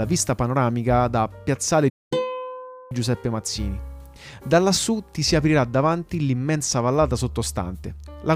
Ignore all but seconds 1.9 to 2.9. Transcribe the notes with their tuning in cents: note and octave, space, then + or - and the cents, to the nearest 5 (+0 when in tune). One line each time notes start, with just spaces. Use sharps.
C5 -45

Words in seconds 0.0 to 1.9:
vista panoramica da Piazzale